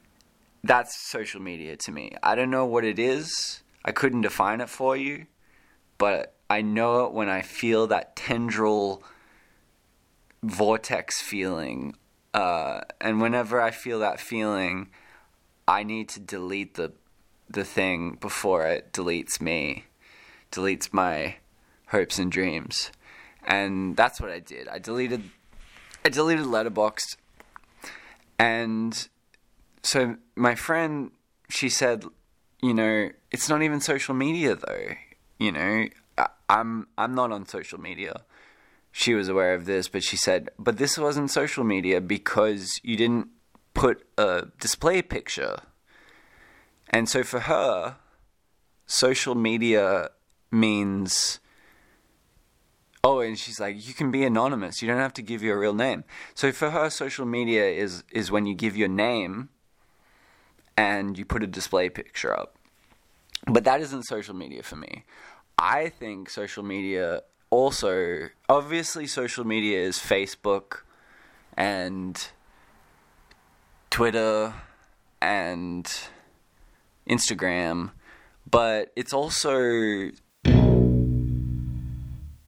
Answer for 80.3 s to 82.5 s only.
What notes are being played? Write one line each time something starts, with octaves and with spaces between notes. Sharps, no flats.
D1 B1